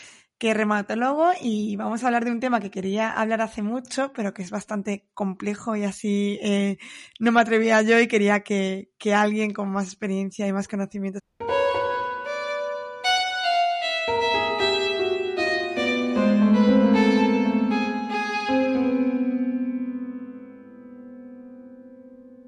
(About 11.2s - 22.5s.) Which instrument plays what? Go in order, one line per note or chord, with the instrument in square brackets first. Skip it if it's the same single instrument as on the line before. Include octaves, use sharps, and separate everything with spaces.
[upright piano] A#4
[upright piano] B4 [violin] C#5
[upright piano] B4
[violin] D5
F#5
F5
E5
[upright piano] A#4
[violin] E5
[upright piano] G#4
[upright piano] G4 [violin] E5
[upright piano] F#4
[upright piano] F4 [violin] D#5
[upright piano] B3 [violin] D5
[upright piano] G#3 [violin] C5
[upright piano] A3
[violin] B4
[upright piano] C4
A#3
[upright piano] B3 [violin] A4
[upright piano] A#3
A3
[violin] G#4
G#4
[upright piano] C4
B3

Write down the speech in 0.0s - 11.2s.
que reumatólogo y vamos a hablar de un tema que quería hablar hace mucho, pero que es bastante complejo y así eh, no me atrevía yo y quería que, que, alguien con más experiencia y más conocimiento